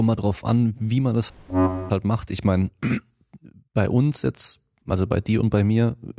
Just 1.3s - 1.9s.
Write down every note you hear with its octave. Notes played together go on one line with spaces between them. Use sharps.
F#2